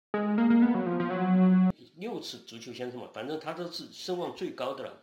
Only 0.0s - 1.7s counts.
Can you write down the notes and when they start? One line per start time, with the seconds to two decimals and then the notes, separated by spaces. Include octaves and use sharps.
0.14 G#3
0.38 A#3
0.50 A#3
0.62 B3
0.74 F#3
0.86 F3
1.00 F3
1.10 F#3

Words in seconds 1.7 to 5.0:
六次足球先生嘛，反正他都是声望最高的了。